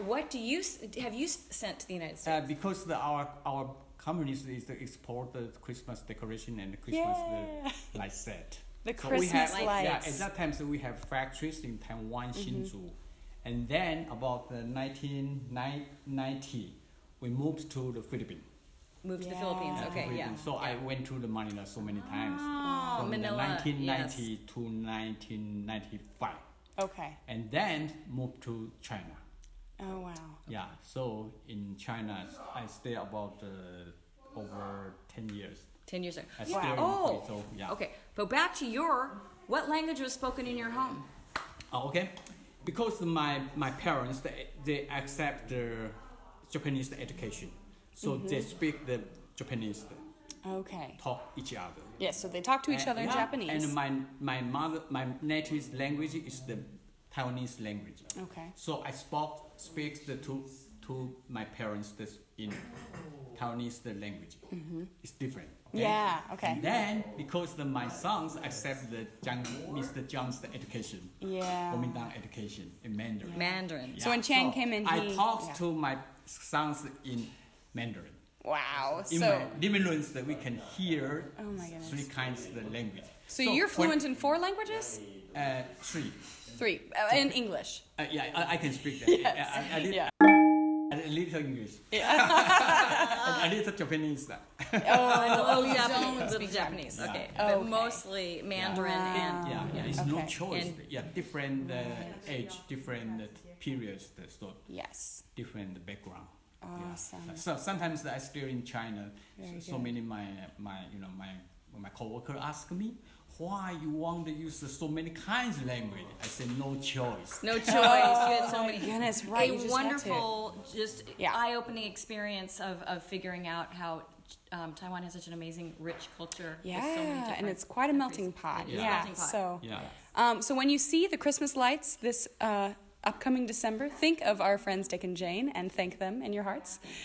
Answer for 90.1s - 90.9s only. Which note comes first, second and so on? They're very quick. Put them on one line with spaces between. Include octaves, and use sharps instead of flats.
D#4 D#5 G#5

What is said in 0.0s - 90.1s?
What do you have you sent to the United Uh, States? because the, our our company is to export the Christmas decoration and the Christmas uh, Yeah. the light set. The So we Christmas have, lights. Yeah, at that time, so we have factories in Taiwan, Hsinchu, and then about the 1990, we moved to the Philippines. Moved to the Philippines. to Okay, yeah. Philippines. So I went to the Manila so many times. Oh, from Manila, the 1990 to 1995, Okay. and then moved to China. Oh, wow. Yeah, so in China, I stay about uh, over 10 years. Ten years ago. I Wow. Oh, so, yeah. okay. But back to your, what language was spoken in your home? Oh, okay. Because my, my parents, they, they accept the Japanese education. So Mm-hmm. they speak the Japanese, Okay. talk each other. Yes, so they talk to each And- other in yeah, Japanese. And my, my mother, my native language is the Taiwanese language. Okay. So I spoke, speak the to, to my parents this in Taiwanese language. It's different. Okay? Yeah, okay. And then because the, my sons accept the Jiang, Mr. Jiang's education, Yeah. Kuomintang education in Mandarin. Mandarin. So when Chang came in, I he- talked yeah. to my sons in Mandarin. Wow. In So, my living rooms, that we can hear Oh my three kinds of the language. so you're when- fluent in four languages? uh, three. Three. Uh, in English. Uh, yeah, I, I can speak that. Yes. I, I, did, Yeah.